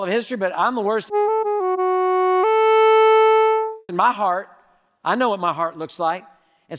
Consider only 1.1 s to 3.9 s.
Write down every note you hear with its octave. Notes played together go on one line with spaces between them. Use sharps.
G#4
A4
G#4
F#4
F#4
A4